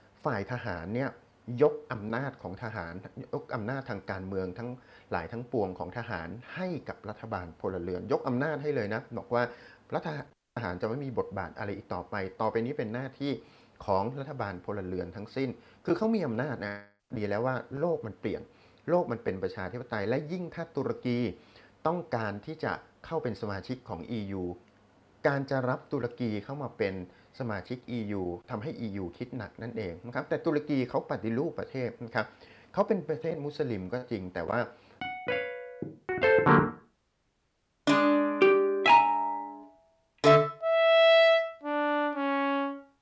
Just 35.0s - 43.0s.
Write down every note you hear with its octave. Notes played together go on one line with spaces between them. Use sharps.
F#5
B4 C#5 F5
F#4
A4 C5 F5
D3 F#3 A3 A#3 G4
G#3 D4
G4
E5 G#5 A#5
D3 A4 E5
E5
D4
C#4